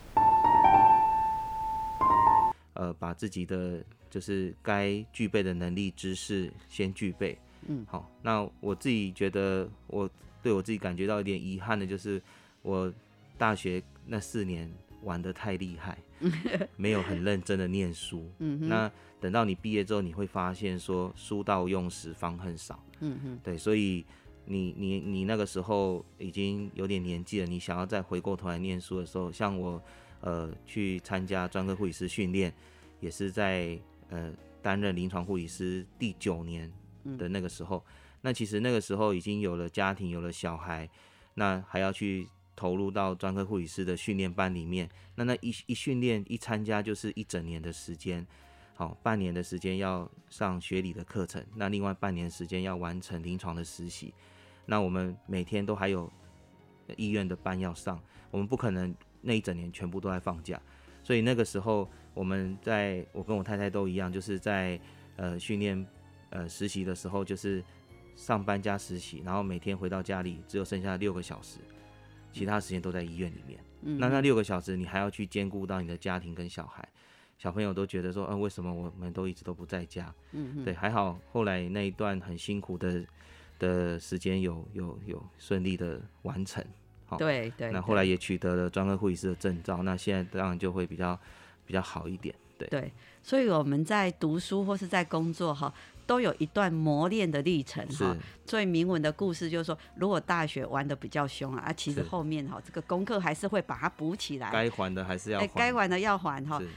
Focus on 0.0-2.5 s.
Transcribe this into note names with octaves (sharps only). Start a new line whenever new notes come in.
A5
A#5
A5
G5
A5
C6
A#5
A5